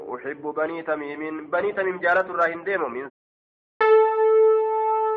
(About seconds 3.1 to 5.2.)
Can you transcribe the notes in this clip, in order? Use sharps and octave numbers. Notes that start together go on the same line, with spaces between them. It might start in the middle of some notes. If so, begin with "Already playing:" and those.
A4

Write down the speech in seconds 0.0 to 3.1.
أحب بني تميم. بني تميم جالت الراهن من